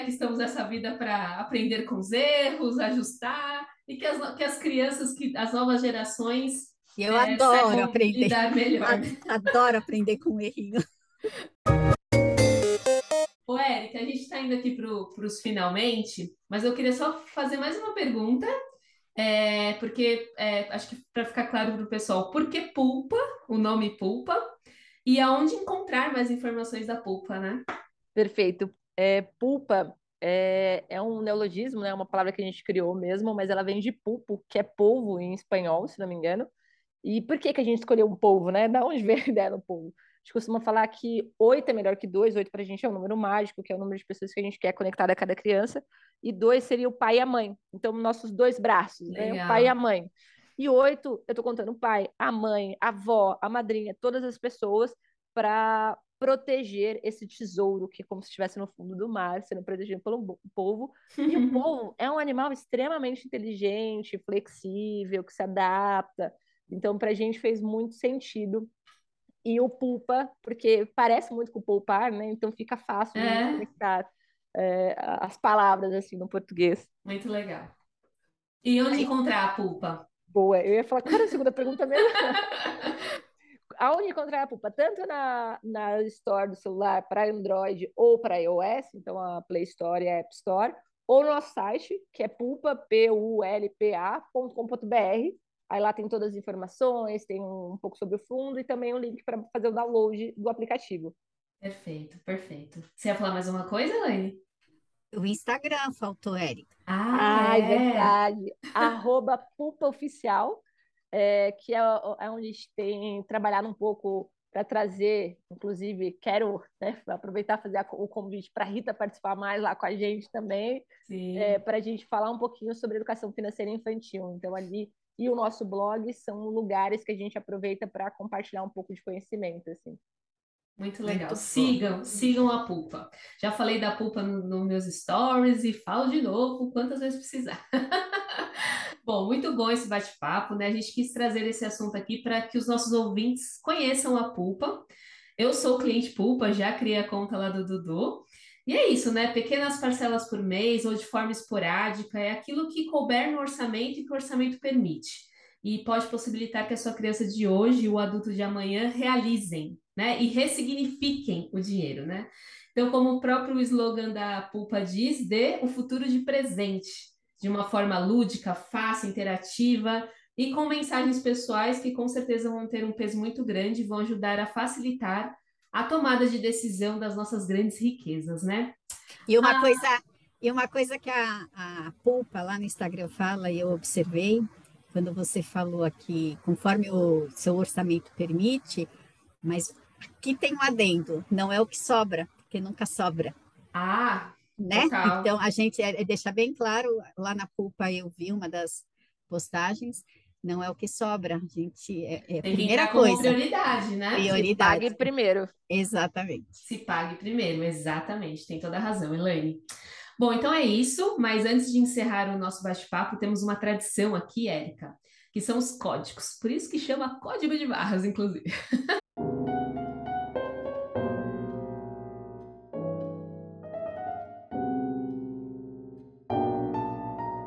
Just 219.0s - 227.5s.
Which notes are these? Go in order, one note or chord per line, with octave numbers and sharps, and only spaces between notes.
D2 C3 D#3 G#3 B3 F5
F#5
F5
F#5
C5
C#5
B1 A#2 G3 C5
G2 E3 A3 C#5
D#5
E5
D#5
F#5
F5
C#2 B2 G3 C4 F#5
B1 A#2 F#3 A#3 D4 G5
A5
A#5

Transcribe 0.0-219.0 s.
Que estamos nessa vida para aprender com os erros, ajustar, e que as, que as crianças, que as novas gerações E eu é, adoro aprender. melhor. Adoro aprender com o errinho. Ô, Érica, a gente está indo aqui para os finalmente, mas eu queria só fazer mais uma pergunta, é, porque é, acho que para ficar claro para o pessoal, por que pulpa, o nome pulpa, e aonde encontrar mais informações da pulpa, né? Perfeito. É, pulpa é, é um neologismo, né? Uma palavra que a gente criou mesmo, mas ela vem de pulpo, que é polvo em espanhol, se não me engano. E por que que a gente escolheu um polvo, né? Da onde veio a ideia do polvo? A gente costuma falar que oito é melhor que dois, oito para a gente é um número mágico, que é o número de pessoas que a gente quer conectar a cada criança, e dois seria o pai e a mãe. Então, nossos dois braços, né? O pai e a mãe. E oito, eu tô contando o pai, a mãe, a avó, a madrinha, todas as pessoas para proteger esse tesouro que é como se estivesse no fundo do mar, sendo protegido pelo polvo. E o polvo é um animal extremamente inteligente, flexível, que se adapta. Então, para a gente fez muito sentido. E o pulpa, porque parece muito com poupar, né? Então fica fácil de É. conectar é, as palavras assim no português. Muito legal. E onde encontrar a pulpa? Boa. Eu ia falar, cara, a segunda pergunta mesmo. Aonde encontrar a pulpa? Tanto na, na Store do celular para Android ou para iOS, então a Play Store e a App Store, ou no nosso site, que é pulpa, P-U-L-P-A.com.br. Aí lá tem todas as informações, tem um, um pouco sobre o fundo e também um link para fazer o download do aplicativo. Perfeito, perfeito. Você ia falar mais uma coisa, Elaine? O Instagram faltou, Érica. Ah, Ah, é é. verdade. Arroba Pulpa Oficial, é, que é, é onde a gente tem trabalhado um pouco para trazer, inclusive, quero né, aproveitar e fazer a- o convite para a Rita participar mais lá com a gente também, é, para a gente falar um pouquinho sobre educação financeira infantil. Então, ali e o nosso blog são lugares que a gente aproveita para compartilhar um pouco de conhecimento, assim. Muito legal. Sigam, sigam a Pulpa. Já falei da Pulpa nos no meus stories e falo de novo quantas vezes precisar. Bom, muito bom esse bate-papo, né? A gente quis trazer esse assunto aqui para que os nossos ouvintes conheçam a Pulpa. Eu sou cliente Pulpa, já criei a conta lá do Dudu. E é isso, né? Pequenas parcelas por mês ou de forma esporádica, é aquilo que couber no orçamento e que o orçamento permite. E pode possibilitar que a sua criança de hoje e o adulto de amanhã realizem, né? E ressignifiquem o dinheiro, né? Então, como o próprio slogan da Pulpa diz, dê o futuro de presente, de uma forma lúdica, fácil, interativa e com mensagens pessoais que com certeza vão ter um peso muito grande e vão ajudar a facilitar a tomada de decisão das nossas grandes riquezas, né? E uma Ah. coisa, e uma coisa que a, a Pulpa lá no Instagram fala, e eu observei, quando você falou aqui, conforme o seu orçamento permite, mas aqui tem um adendo, não é o que sobra, porque nunca sobra, Ah, né? Total. Então a gente é, é deixar bem claro, lá na Pulpa eu vi uma das postagens, não é o que sobra, a gente é, é a tem que primeira entrar como coisa, prioridade, né? prioridade, Pague primeiro. exatamente. Se pague primeiro, exatamente, tem toda a razão, Elaine. Bom, então é isso, mas antes de encerrar o nosso bate-papo, temos uma tradição aqui, Érica, que são os códigos, por isso que chama Código de Barras, inclusive,